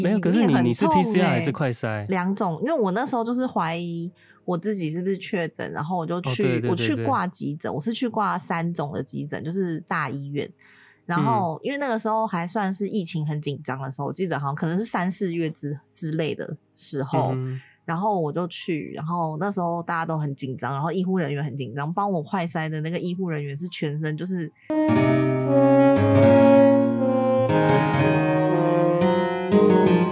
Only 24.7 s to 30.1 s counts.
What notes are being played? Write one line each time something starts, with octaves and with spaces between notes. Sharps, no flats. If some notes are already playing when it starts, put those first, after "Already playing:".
Already playing: D#4
A#2
C3
C#4
G#2 C#4
C3
A#2
C4
D#3 G#3
C#3
D#3
C#3
D#3 F#3
F3
F#3
D#3 G#3
F#3
F3